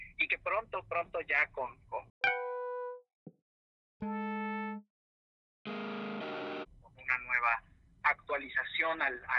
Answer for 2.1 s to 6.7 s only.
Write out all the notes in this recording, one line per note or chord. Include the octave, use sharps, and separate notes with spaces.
B4 F#5 G5
G#3 A4
G#3 A#3
D4 F#4 G4 A#4 D#5